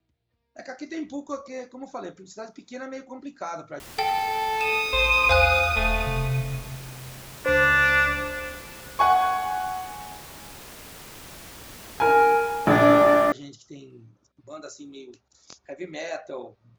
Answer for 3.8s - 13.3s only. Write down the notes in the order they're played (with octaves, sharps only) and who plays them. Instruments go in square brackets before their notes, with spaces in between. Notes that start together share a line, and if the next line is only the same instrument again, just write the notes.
[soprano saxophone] A4 [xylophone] G5
[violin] D#6 [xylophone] E7
[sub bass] A#1 [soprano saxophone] C5
[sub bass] E2 [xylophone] C5 G#5 F#6 [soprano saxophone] F5
[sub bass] E1 [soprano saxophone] A3
[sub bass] C3
[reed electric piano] C#2 C5 [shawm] D4
[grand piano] F#5 G#5 C#6
[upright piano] A#4 G#5
[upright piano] A#1 [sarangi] D4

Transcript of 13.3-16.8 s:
gente que tem banda assim meio heavy metal,